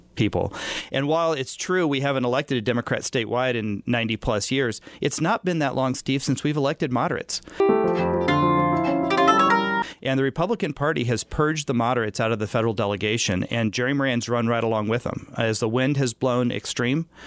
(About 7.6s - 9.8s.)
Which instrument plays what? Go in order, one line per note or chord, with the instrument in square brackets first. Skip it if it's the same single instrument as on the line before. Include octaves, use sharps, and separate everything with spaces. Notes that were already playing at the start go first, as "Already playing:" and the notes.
Already playing: [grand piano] E4 [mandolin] G4
[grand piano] A3
F3
F2
F3
[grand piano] D3 [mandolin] F4
[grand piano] F3
F3
E4
C#4
E4
[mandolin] G4
[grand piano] C#4 [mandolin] F4
[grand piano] G3 [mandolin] A4
[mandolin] C#5
[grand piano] G3 [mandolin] A#4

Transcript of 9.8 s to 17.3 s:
And the Republican Party has purged the moderates out of the federal delegation, and Jerry Moran's run right along with them. As the wind has blown extreme,